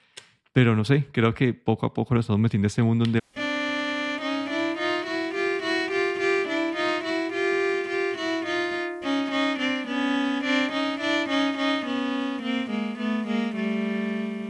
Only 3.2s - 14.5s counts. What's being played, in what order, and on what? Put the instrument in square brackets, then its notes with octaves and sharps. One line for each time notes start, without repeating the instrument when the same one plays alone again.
[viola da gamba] C4 D4
C#4 D#4
D4 E4
D#4 F4
E4 F#4
F4 G4
E4 F#4
F4 G4
F4 G4
D4 E4
D#4 F4
E4 F#4
F4 G4
F4 G4
E4 F#4
D#4 F4
C#4 D#4
C#4 D#4
C4 D4
B3 C#4
C4 D4
C#4 D#4
D4 E4
C#4 D#4
C#4 D#4
B3 C#4
A#3 C4
G#3 A#3
A3 B3
G#3 A#3
G3 A3